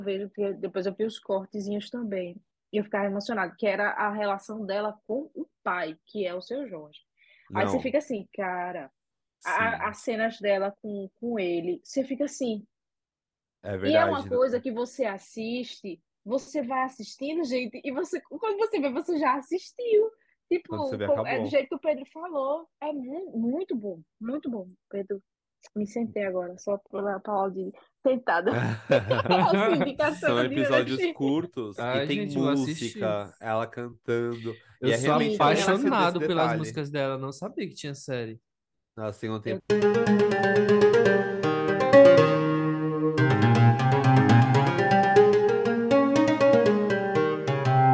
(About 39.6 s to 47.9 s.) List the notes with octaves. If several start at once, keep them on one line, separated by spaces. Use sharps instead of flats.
G#3
G#3
A#3
G#3
G#3
G3
G3
G#3
G#3
G#3
A#3
G3
D#3
G3
C4
C#4
F3
D#3
C3
G#2
A#2
A#2
C3
C#3
C3
G#2
A#2
C3
C#3
F3
G3
G3
G3
G#3
G#3
A#3
A#3
C#4
D#4
D#4
C#4
A#3
G#3
G3
D#3
C#3
C3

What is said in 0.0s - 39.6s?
vejo, que depois eu vi os cortezinhos também, e eu ficava emocionada, que era a relação dela com o pai, que é o seu Jorge. Aí você Não, fica assim, cara, a- as cenas dela com, com ele, você fica assim. é E é uma verdade. coisa que você assiste, você vai assistindo, gente, e você, quando você vê, você já assistiu. Quando você Tipo, vê, é do acabou. jeito que o Pedro falou. É mu muito bom, muito bom. Pedro, me sentei agora, só pela Paula de sentada. Nossa, indicação São de episódios hoje. curtos e Ai, tem gente, vou assistir. música, ela cantando. Eu E é sou realmente apaixonado pelas detalhe. músicas dela, não sabia que tinha série. Na segunda eu